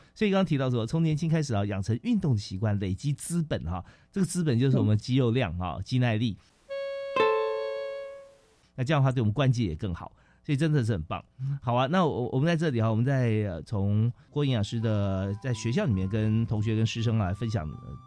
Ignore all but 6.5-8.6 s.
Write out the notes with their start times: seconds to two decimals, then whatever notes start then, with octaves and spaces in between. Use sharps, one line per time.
6.71 C#5
7.16 A4 C5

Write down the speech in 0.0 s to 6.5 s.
所以刚刚提到说，从年轻开始啊，养成运动的习惯，累积资本哈，这个资本就是我们肌肉量哈，肌耐力。